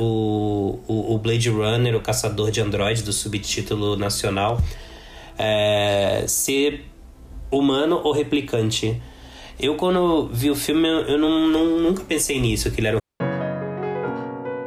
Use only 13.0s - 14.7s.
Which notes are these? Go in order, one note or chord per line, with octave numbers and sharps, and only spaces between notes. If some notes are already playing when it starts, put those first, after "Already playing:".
F#2 C#3 E3 B3 C#5
D#5
G#4
F#4
G#4
B4
B2 A#3 C#4 A#4
B4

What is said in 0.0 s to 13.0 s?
o, o, o, Blade Runner, o caçador de androides do subtítulo nacional é, ser humano ou replicante. Eu, quando vi o filme, eu não, não, nunca pensei nisso, que ele era um